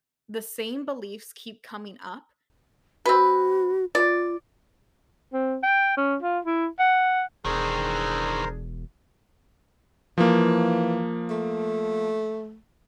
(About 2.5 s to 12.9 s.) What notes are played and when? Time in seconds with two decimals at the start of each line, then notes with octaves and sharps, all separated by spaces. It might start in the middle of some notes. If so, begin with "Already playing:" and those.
3.06 C4 F#4 B4
3.95 F4 D5
5.33 C4
5.63 G5
5.97 C#4
6.22 F4
6.45 E4
6.79 F#5
7.45 E1 D#3 E3 D4 G#4 A#4 C5
10.18 E3 F3 A#3
11.30 A3